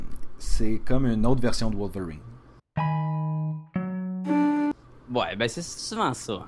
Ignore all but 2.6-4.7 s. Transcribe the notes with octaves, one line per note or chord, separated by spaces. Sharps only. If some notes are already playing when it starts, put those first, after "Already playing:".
D#3 G#5 B5
F#3
D4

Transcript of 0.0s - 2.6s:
c'est comme une autre version de Wolverine.